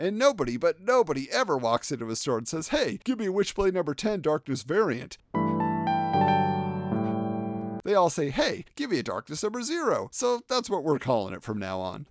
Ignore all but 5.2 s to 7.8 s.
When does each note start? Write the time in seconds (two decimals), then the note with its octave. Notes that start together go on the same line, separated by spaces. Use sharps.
5.34 G2 E3 A3 B5
5.60 A5
5.87 G5
6.13 G2 D3 F#3 G5
6.21 A5
6.28 G5
6.91 A2 G3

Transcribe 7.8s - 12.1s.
They all say, hey, give me a Darkness number zero. So that's what we're calling it from now on.